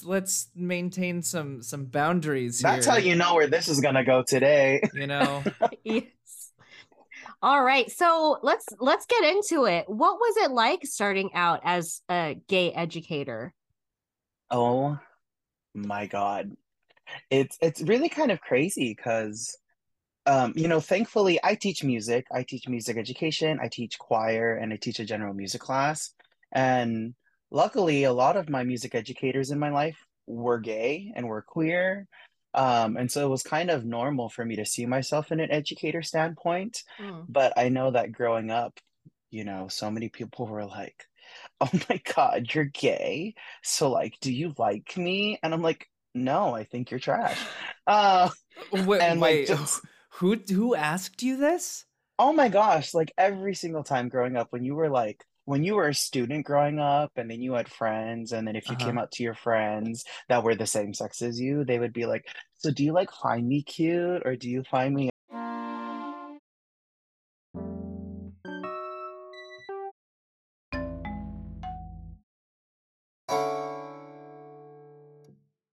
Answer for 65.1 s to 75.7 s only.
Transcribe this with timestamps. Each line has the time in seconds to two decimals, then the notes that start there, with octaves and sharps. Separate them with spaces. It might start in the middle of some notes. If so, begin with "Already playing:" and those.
65.31 A#3 D4 F4
67.54 F2 G3 A3
68.45 F#3 D4 G6
68.63 F#4 D#5 C#6 E6
69.33 B6
69.69 G4
70.72 G#1 E2 C4 D5 A6
71.05 G#3
71.63 F#5
73.29 D3 C#4 E4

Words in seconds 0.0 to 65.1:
let's maintain some some boundaries That's how you know where this is gonna go today. you know. yes. All right. So let's let's get into it. What was it like starting out as a gay educator? Oh my God. It's it's really kind of crazy because um, you know, thankfully I teach music. I teach music education, I teach choir, and I teach a general music class. And luckily a lot of my music educators in my life were gay and were queer. Um, and so it was kind of normal for me to see myself in an educator standpoint. Mm. But I know that growing up, you know, so many people were like, "Oh my God, you're gay. So like, do you like me?" And I'm like, "No, I think you're trash." Uh, Wait, and like wait. just, who who asked you this? oh my gosh, like every single time growing up, when you were like, when you were a student growing up, and then you had friends, and then if you Uh-huh. came out to your friends that were the same sex as you, they would be like, "So do you like find me cute or do you find me